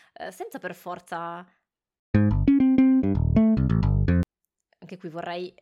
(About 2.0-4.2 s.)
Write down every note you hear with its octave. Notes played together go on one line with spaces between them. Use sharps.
G#2
G1
C#4
C4
C4
G2
D#1
A3
C2
A1
G1
F2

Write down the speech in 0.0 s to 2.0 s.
eh, senza per forza,